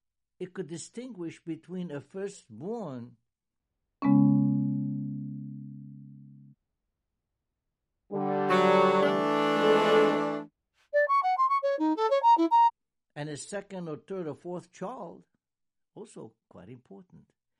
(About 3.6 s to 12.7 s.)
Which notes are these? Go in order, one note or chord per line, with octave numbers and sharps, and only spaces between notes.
C#3 G#3 B3 C#4
D3 G3
F#3
E3 A3 D4
F2 G#3 A4
D5
C#6
F#5
C6
C#6
C#5
D#4
A4
C#5
A#5
E4
A#5